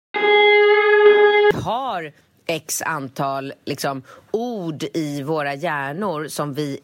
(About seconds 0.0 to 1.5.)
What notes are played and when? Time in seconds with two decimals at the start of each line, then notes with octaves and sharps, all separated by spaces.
0.16 G#4
1.06 G#4